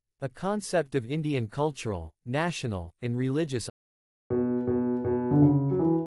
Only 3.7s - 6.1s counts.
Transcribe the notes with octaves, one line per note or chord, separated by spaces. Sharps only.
B2
B2
B2
D3
C#3
F#3
E3